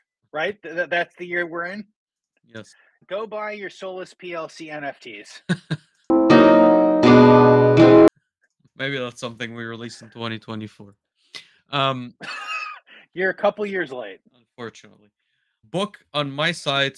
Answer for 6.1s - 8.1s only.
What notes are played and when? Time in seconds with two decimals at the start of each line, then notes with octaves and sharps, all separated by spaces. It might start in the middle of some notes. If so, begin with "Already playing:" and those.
Already playing: A3 C4 E4
6.30 F#3 A#3 D#4
7.03 B2 G#3 B3 D4
7.77 E3 G#3 C4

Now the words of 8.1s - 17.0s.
Maybe that's something we release in 2024. Um, You're a couple years late. Unfortunately. Book on my side.